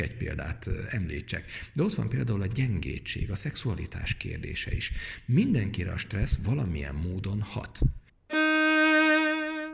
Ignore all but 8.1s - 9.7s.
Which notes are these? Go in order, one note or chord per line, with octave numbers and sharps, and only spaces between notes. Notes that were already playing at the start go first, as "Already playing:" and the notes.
D#4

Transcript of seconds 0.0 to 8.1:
egy példát említsek. De ott van például a gyengétség, a szexualitás kérdése is. Mindenkire a stressz valamilyen módon hat.